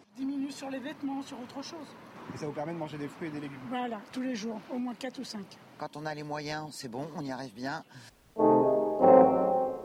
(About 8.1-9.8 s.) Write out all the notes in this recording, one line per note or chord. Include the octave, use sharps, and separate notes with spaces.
C3 D#3 A3 D#4 G#4
A1 G#2 F#3 C4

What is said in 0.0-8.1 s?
Diminue sur les vêtements, sur autre chose. Et ça vous permet de manger des fruits et des légumes Voilà, tous les jours, au moins 4 ou 5. Quand on a les moyens, c'est bon, on y arrive bien.